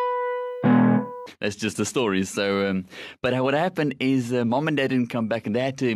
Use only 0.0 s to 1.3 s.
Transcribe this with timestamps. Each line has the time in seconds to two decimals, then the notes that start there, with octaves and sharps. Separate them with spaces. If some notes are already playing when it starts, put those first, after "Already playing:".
Already playing: B4
0.64 B2 G#3 B3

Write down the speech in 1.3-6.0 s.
That's just the story. So, um, but what happened is uh, mom and dad didn't come back, and they had to